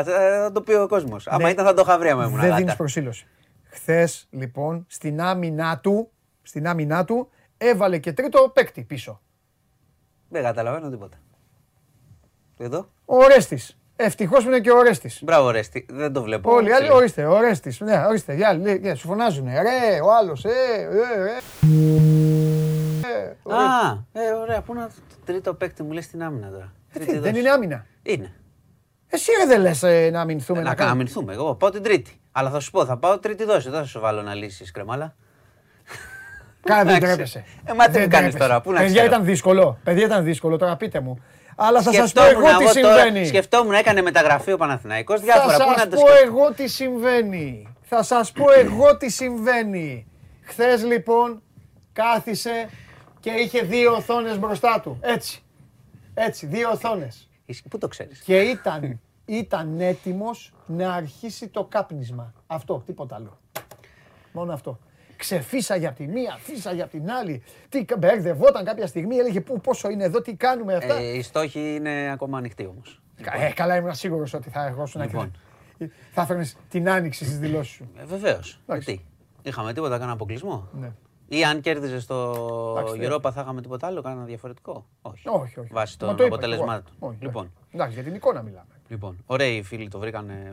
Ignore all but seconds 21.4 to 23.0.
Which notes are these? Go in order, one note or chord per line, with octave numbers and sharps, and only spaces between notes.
D#3
D#3